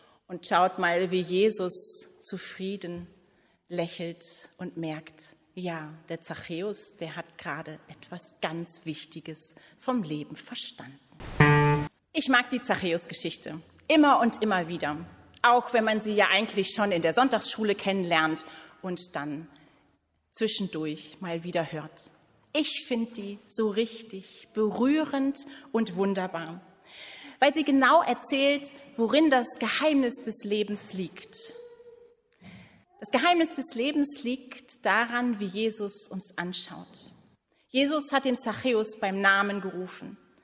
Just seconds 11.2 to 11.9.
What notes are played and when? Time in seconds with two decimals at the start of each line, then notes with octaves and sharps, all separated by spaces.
11.40 D3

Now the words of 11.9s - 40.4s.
Ich mag die Zachäus-Geschichte immer und immer wieder, auch wenn man sie ja eigentlich schon in der Sonntagsschule kennenlernt und dann zwischendurch mal wieder hört. Ich finde die so richtig berührend und wunderbar, weil sie genau erzählt, worin das Geheimnis des Lebens liegt. Das Geheimnis des Lebens liegt daran, wie Jesus uns anschaut. Jesus hat den Zachäus beim Namen gerufen.